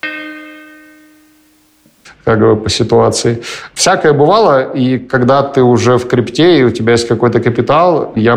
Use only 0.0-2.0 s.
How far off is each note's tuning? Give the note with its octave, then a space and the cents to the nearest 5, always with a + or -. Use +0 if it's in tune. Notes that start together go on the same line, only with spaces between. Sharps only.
D#4 -25 C5 +0